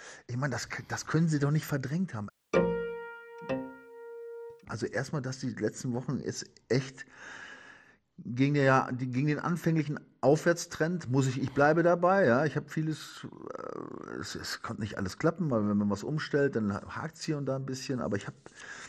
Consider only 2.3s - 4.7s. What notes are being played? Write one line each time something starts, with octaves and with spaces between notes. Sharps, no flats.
A1 F3 A#4 D6
C3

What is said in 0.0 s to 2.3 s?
ich meine, das, das können sie doch nicht verdrängt haben.